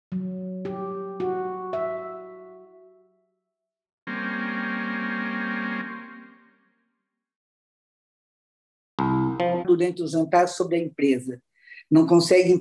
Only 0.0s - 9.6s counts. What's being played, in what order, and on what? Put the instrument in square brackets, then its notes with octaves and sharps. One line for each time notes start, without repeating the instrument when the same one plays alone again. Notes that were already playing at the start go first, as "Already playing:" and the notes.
[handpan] F#3
G4
F#4
E5
[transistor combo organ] G3 A#3 C4 C#4
[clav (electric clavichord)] C2
F3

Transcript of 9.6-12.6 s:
durante o jantar sobre a empresa, não conseguem